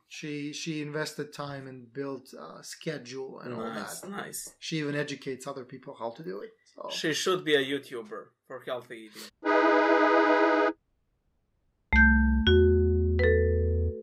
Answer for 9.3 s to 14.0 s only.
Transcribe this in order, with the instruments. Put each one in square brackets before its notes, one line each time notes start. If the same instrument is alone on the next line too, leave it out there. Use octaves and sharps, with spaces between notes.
[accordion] D#4 E4 G#4 B4
[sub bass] C2 [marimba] A3 G6
[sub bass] E2 [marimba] F#4
[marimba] A4 B4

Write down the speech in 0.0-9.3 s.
she she invested time and built a schedule and all that nice. she even educates other people how to do it. So she, should be a YouTuber for healthy eating.